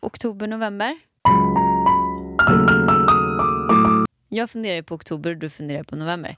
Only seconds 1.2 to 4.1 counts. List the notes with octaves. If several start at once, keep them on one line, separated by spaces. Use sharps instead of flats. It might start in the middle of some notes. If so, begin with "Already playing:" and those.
C#2 C#3 F#3 B5
A#5
B5
F6
D#2 C#3 F#3 A3 E6
F6
E6
D#6
D6
A2 F#3 A3 D6
D6